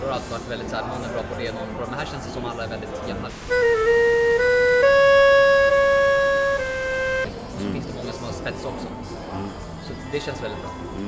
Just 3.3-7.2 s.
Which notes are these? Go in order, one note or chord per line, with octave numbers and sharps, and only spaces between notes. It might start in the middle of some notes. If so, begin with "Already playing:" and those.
B4
A#4
A4
A#4
B4
C#5
C#5
C5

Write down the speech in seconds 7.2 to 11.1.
Liksom. Så finns det många som har spets också. Så det känns väldigt bra.